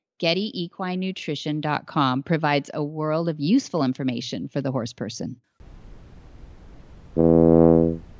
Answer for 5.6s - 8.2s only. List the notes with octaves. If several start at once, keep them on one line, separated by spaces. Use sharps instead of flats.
E2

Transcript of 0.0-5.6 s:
gettyequinenutrition.com provides a world of useful information for the horse person.